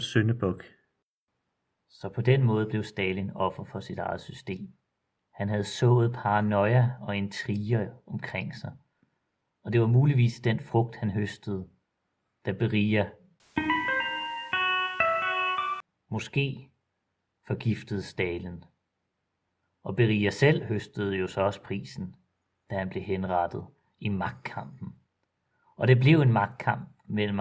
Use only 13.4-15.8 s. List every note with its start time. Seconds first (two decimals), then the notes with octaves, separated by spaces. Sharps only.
13.58 D#4
13.70 B5
13.88 C5
14.00 A#5
14.53 F#4
15.00 E5
15.22 F#4
15.58 D6